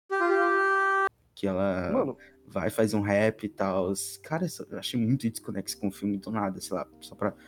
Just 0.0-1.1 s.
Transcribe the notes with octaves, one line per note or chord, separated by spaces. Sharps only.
G4
F4
G4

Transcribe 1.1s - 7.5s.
Que ela Mano, vai, faz um rap e tal. Cara, eu achei muito desconexo com o filme do nada, sei lá. Só pra.